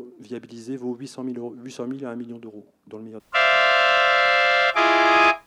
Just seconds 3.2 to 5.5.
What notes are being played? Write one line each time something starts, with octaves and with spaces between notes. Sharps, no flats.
C5 D5 E5 F5
E4 F4 G#4 D#5 G#5 D6